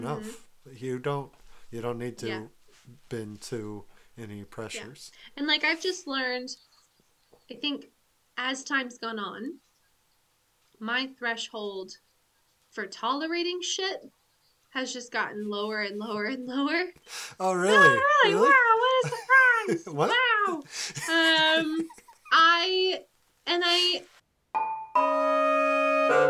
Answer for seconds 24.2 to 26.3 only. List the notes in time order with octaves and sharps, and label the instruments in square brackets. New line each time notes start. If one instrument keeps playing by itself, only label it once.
[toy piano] A5
[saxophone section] C#4 D#5 [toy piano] B5
[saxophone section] D3 [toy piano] B4 C5